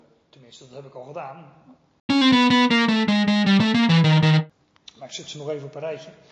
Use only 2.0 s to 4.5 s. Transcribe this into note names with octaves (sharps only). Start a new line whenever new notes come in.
C#4
C4
B3
B3
A#3
A3
G#3
G#3
G3
A3
A#3
E3
D#3
D#3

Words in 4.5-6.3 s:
Maar ik zet ze nog even op een rijtje.